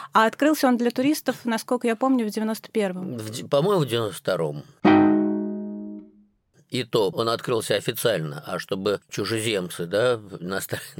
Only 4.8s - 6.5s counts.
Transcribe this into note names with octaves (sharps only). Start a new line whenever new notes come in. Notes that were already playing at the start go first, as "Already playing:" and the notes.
G#3 D#4 F#4 E5 F#5 G5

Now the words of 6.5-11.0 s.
И то он открылся официально, а чтобы чужеземцы, да,